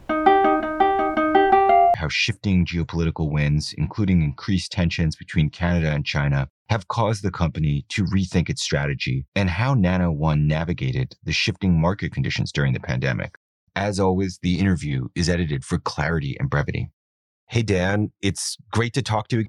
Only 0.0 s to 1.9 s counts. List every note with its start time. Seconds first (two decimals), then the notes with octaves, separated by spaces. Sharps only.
0.09 D#4
0.26 G4
0.44 D#4
0.63 D#4
0.80 G4
0.99 D#4
1.17 D#4
1.35 G4
1.52 G4
1.69 F5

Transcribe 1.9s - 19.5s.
how shifting geopolitical winds, including increased tensions between Canada and China, have caused the company to rethink its strategy and how Nano One navigated the shifting market conditions during the pandemic. As always, the interview is edited for clarity and brevity. Hey, Dan, it's great to talk to you.